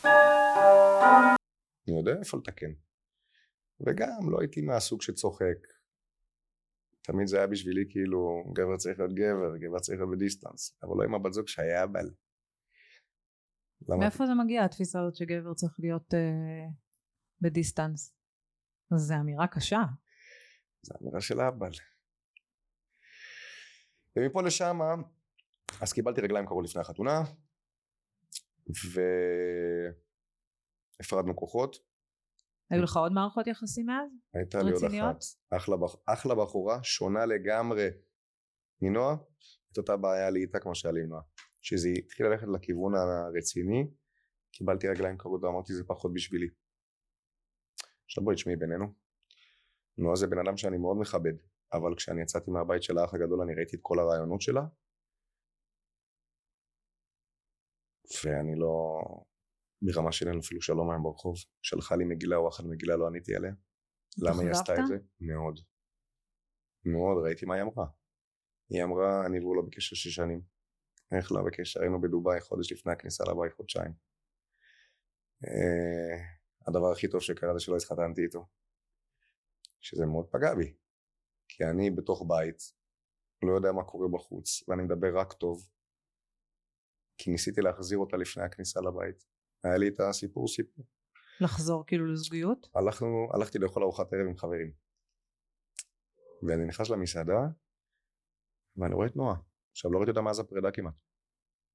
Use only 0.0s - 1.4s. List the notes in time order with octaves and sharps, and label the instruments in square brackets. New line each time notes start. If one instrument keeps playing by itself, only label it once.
[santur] D4 G#5 A#5
G3
B3 C4 A#4 D#5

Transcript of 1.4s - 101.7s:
אני יודע איפה לתקן. וגם לא הייתי מהסוג שצוחק. תמיד זה היה בשבילי כאילו גבר צריך להיות גבר, גבר צריך להיות בדיסטנס, אבל לא עם הבת זוג שהיה אבל. למה? מאיפה זה מגיע התפיסה הזאת שגבר צריך להיות אה, בדיסטנס? זו אמירה קשה. זה אמירה של האבל. ומפה לשם אז קיבלתי רגליים קרוב לפני החתונה והפרדנו כוחות היו לך עוד מערכות יחסים מאז? הייתה לי עוד? אחת אחלה. אחלה בחורה שונה לגמרי מנועה את אותה בעיה לי איתה כמו שהיה לי עם נועה שזה התחיל ללכת לכיוון הרציני קיבלתי רגליים קרות ואמרתי זה פחות בשבילי עכשיו בואי תשמעי בינינו נועה זה בן אדם שאני מאוד מכבד אבל כשאני יצאתי מהבית של האח הגדול אני ראיתי את כל הרעיונות שלה ואני לא ברמה שאין אפילו שלום היום ברחוב. שלחה לי מגילה או אחת מגילה לא עניתי עליה. למה היא עשתה את? זה? מאוד. מאוד ראיתי מה היא אמרה. היא אמרה אני והוא לא בקשר שש שנים. איך לא בקשר? היינו בדובאי חודש לפני הכניסה לבית חודשיים. אה, הדבר הכי טוב שקרה זה שלא התחתנתי איתו. שזה מאוד פגע בי. כי אני בתוך בית לא יודע מה קורה בחוץ ואני מדבר רק טוב. כי ניסיתי להחזיר אותה לפני הכניסה לבית היה לי את הסיפור סיפור. לחזור כאילו לזוגיות? הלכנו, הלכתי לאכול ארוחת ערב עם חברים. ואני נכנס למסעדה ואני רואה את נועה עכשיו לא ראיתי אותה מאז הפרידה כמעט.